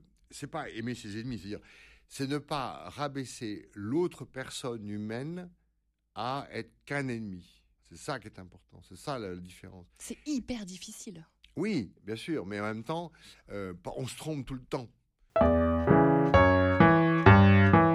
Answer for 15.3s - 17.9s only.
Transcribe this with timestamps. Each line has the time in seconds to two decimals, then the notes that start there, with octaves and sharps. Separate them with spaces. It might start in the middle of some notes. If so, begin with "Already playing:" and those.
15.36 E5
15.41 E2 D5
15.87 C#3 E3
16.34 F#2 C#5
16.80 E3
17.26 G2
17.73 E3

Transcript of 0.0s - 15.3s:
c'est pas aimer ses ennemis c'est dire c'est ne pas rabaisser l'autre personne humaine à être qu'un ennemi c'est ça qui est important, c'est ça la, différence. C'est hyper difficile. Oui, bien sûr, mais en même temps, euh, on se trompe tout le temps.